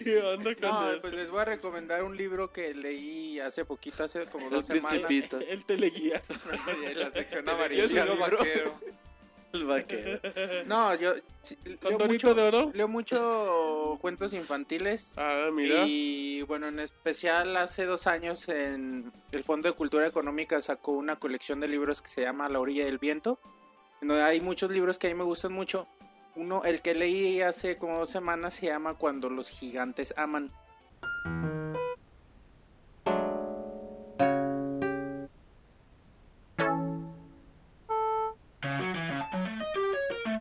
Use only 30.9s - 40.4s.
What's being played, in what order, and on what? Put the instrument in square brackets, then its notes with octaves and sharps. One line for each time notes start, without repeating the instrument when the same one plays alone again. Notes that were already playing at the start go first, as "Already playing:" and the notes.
[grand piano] F6
E2
D#3
B4
[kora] F#3 G#3 A3 D4
C#3 F#4 C#5
G4
[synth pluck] E3 C#4 A4
[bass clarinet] A4
[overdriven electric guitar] C#3
F#3
E3
C#3
A5
F#3
A3
D#5
G4
C#5
A#4
A3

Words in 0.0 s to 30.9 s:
¿Qué onda con No, el, pues les voy a recomendar un libro que leí hace poquito, hace como El dos semanas. principito. el teleguía? En la sección Yo amarilla. lo vaquero. El vaquero. No, yo ¿Con leo mucho, de oro? leo mucho cuentos infantiles. Ah, mira. Y bueno, en especial hace dos años en el Fondo de Cultura Económica sacó una colección de libros que se llama La orilla del viento. Donde hay muchos libros que a mí me gustan mucho. Uno, el que leí hace como dos semanas se llama Cuando los gigantes aman.